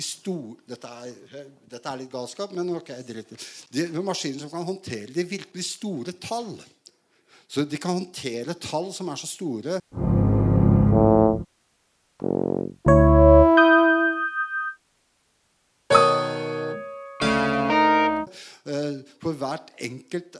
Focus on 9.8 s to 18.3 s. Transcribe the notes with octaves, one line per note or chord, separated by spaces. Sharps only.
G#1 C#2 F3
A2
F#1
D2 E4 C#5
D#6 G6
B2 D#3 A4 C#5 D#6
D2 C#3 F5 D6
D#4 A#4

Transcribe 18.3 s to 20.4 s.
eh, for hvert enkelt